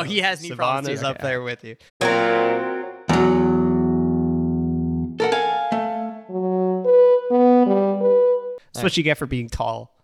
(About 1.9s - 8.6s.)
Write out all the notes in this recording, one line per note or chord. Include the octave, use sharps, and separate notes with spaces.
A#2 F#3 C4 A#4
E2 F#3
A4 A#4 F#5
F5 G#5
A3
F#3
B4
B3
G3
B4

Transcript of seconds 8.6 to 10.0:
That's what you get for being tall.